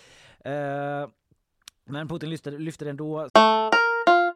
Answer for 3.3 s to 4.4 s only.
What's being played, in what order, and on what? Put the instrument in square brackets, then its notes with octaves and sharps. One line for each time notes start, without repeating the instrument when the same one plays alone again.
[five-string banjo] A3
A#4
F4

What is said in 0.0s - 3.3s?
Eh, men Putin lyfter, lyfter ändå.